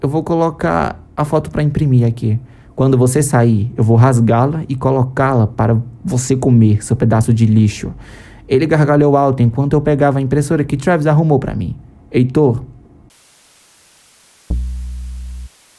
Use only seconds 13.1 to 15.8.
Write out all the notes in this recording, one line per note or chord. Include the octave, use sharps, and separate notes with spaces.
B1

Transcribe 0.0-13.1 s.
Eu vou colocar a foto para imprimir aqui. Quando você sair, eu vou rasgá-la e colocá-la para você comer, seu pedaço de lixo. Ele gargalhou alto enquanto eu pegava a impressora que Travis arrumou para mim. Heitor?